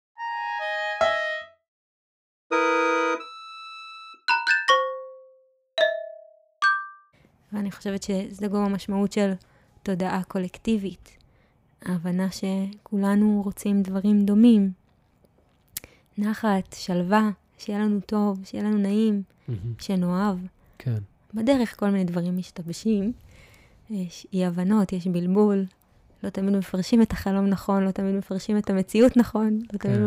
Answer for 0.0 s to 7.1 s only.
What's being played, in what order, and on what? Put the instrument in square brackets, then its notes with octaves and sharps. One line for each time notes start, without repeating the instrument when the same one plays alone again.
[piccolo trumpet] G#5 [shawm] A#5
[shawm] D#5
[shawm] D#5 [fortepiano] E5
[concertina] E4 A#4 B4 D#6
E6
[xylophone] A#5 B5 F#6
F#6 G6 A6 E7
C5 C#6 A#6
D#5 E5
D6 G6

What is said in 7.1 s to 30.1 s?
ואני חושבת שזה גם המשמעות של תודעה קולקטיבית. ההבנה שכולנו רוצים דברים דומים. נחת, שלווה, שיהיה לנו טוב, שיהיה לנו נעים, מהמם. שנאהב. כן. בדרך כל מיני דברים משתבשים, יש אי הבנות, יש בלבול, לא תמיד מפרשים את החלום נכון, לא תמיד מפרשים את המציאות נכון, לא תמיד כן.